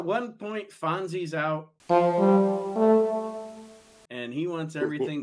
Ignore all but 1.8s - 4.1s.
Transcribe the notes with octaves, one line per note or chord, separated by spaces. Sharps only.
F3
G3
A3